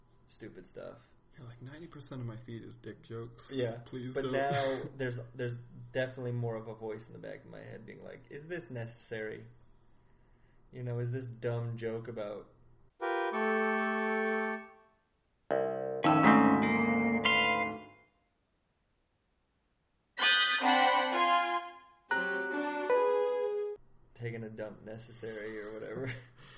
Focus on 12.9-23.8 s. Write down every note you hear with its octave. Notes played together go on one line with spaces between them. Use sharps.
F4 G4 A#4 B4
A3 G4 A4 C#6 D6
C2
F2 A2 D#3 C#4 E6
G#1 D2 G#2 C#3 C4 B6
A#3
B4 F5 C6
D#6 F#6 G6 A6 B6
C4 D4 C5 F#5 G5 B5
F4 G#5 C6
F#3 C4 G4 A#5 F#6
D4 F#4
G#4 B4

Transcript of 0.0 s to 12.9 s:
stupid stuff. You're like ninety percent of my feed is dick jokes. Yeah, please. But don't. now there's there's definitely more of a voice in the back of my head being like, "Is this necessary? You know, is this dumb joke about